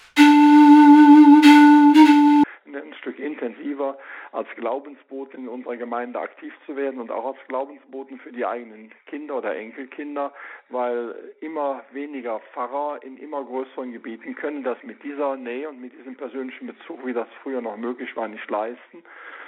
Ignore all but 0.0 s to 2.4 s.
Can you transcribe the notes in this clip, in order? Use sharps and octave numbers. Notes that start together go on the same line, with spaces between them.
D4
D4
D#4
D4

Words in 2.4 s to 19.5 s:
ein Stück intensiver als Glaubensboten in unserer Gemeinde aktiv zu werden und auch als Glaubensboten für die eigenen Kinder oder Enkelkinder, weil immer weniger Pfarrer in immer größeren Gebieten können das mit dieser Nähe und mit diesem persönlichen Bezug, wie das früher noch möglich war, nicht leisten.